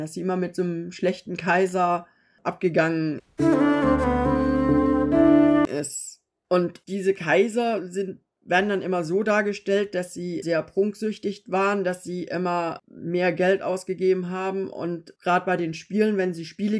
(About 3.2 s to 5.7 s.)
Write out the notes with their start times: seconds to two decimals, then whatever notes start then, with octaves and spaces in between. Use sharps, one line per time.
3.39 D3 E4
3.53 C4
3.60 D4
3.82 D2 C4
3.98 C4
4.03 B3
4.25 D3 C4
4.69 D3
5.12 D4 E4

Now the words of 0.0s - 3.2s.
dass sie immer mit so einem schlechten Kaiser abgegangen